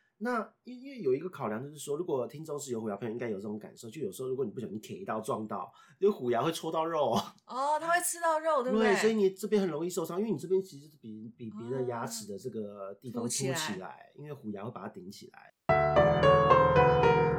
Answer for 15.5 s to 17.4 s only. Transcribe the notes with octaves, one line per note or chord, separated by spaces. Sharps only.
D2 E5
E1 D5
D3 C#5
E1 C5
D2 B4
E1 A#4